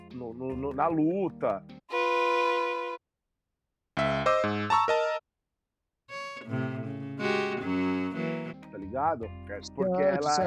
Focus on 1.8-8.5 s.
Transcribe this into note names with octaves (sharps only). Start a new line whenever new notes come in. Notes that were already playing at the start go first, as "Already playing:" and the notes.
F4 B4
C#2 E5
C5 D#5 D6 E6
G#2
A5 A#5 C#6 E6
A#4 D#5 A5
C#5
A2 C3
C#3
G#3 F#4 G4
F#2 F#3 C#4
E3 F#3 A#3